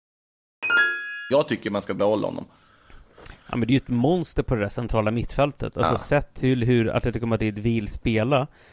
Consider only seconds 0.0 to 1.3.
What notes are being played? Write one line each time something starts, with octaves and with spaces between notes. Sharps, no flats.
D#7
F6
G#6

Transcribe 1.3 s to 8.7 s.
Jag tycker man ska behålla honom. Ja, men det är ju ett monster på det där centrala mittfältet. Alltså Ja. sett till hur Atletico Madrid vill spela.